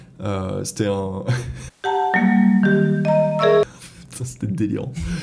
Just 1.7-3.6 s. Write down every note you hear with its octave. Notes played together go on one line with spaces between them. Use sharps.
G4 F#5 A5 A#5
F#3 G3 A#3
D#3 G4
D#5 A#5
G#4 A#4 D5 E5 C#6 E6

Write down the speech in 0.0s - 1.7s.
Euh, c'était un.